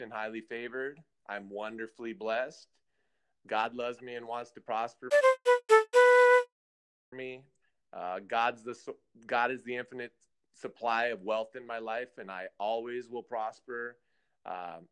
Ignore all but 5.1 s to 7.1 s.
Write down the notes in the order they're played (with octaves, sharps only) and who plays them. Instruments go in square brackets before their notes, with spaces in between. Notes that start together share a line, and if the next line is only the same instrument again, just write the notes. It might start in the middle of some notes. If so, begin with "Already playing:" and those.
[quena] D5
C5
B4
A4
B4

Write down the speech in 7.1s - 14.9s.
me. Uh, God's the God is the infinite supply of wealth in my life, and I always will prosper. Um,